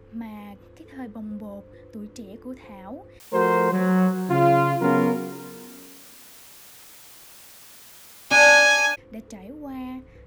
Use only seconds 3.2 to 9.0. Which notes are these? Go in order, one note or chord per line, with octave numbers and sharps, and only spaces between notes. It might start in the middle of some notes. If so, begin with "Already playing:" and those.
F3 A3 F#4 A#4 C5
F#3
C#3 F4
C#3 F#3 B3 C#4 F4 A#4
D4 G#5